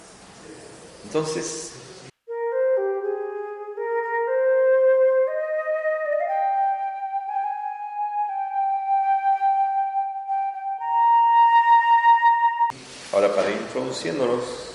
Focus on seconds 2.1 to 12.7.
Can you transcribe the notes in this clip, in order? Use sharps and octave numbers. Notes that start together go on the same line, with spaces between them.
A#4
C5
G4
G#4
A#4
A#4
C5
D#5
D5
D#5
F5
G5
G#5
G5
G#5
G5
G5
G5
A#5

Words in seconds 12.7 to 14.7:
ahora para ir introduciéndonos